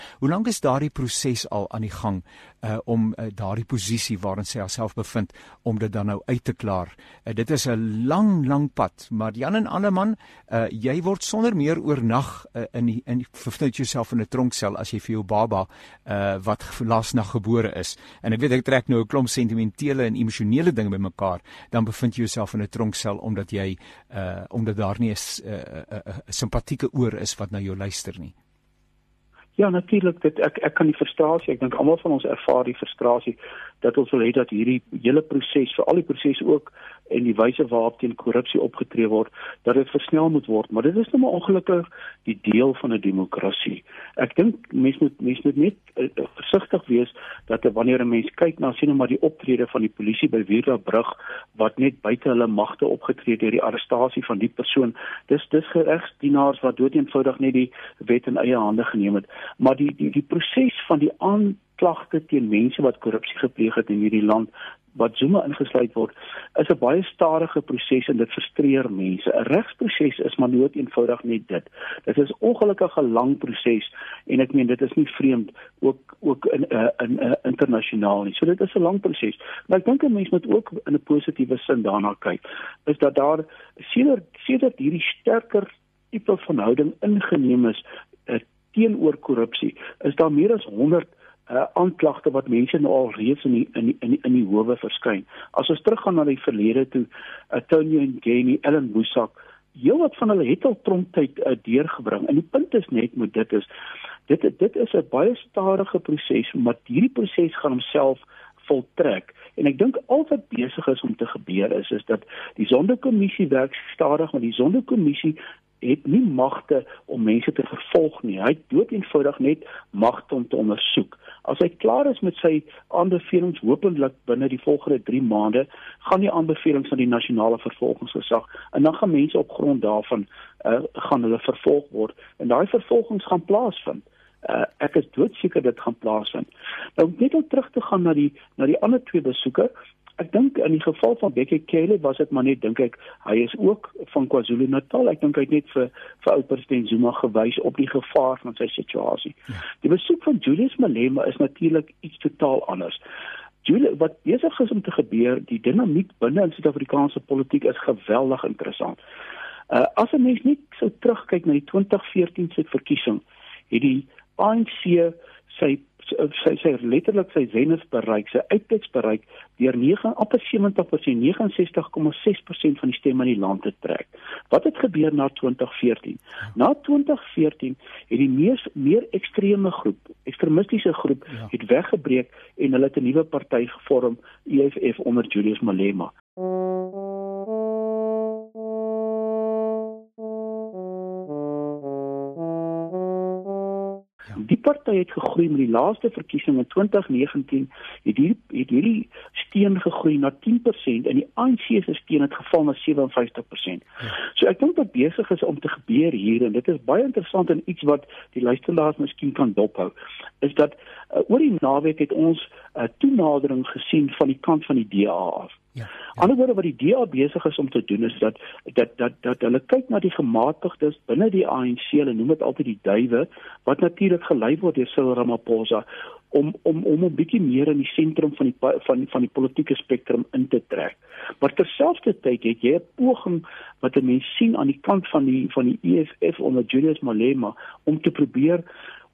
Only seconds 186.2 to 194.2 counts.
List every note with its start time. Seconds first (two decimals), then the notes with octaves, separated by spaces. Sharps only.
186.38 F#3
186.93 G3
187.47 A3
188.56 A3
190.19 A3
190.74 F#3
191.28 D3
191.82 C#3
192.37 E3
192.91 F#3
193.45 G3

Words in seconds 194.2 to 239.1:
Ja. Die party het gegroei met die laaste verkiesing in 2019 het hierdie het hierdie steun gegroei na 10% en die ANC se steun het geval na 57%. So ek dink wat besig is om te gebeur hier en dit is baie interessant en iets wat die luisteraars miskien kan dophou is dat uh, oor die naweek het ons 'n uh, toenadering gesien van die kant van die DA af. Ja. ja. Anderswoorde wat die DA besig is om te doen is dat dat dat dat hulle kyk na die gematigdes binne die ANC, hulle noem dit altyd die duwe wat natuurlik gelei word deur Cyril Ramaphosa om om om 'n bietjie meer in die sentrum van die van van die politieke spektrum in te trek. Maar terselfdertyd het jy 'n poging wat 'n mens sien aan die kant van die van die EFF onder Julius Malema om te probeer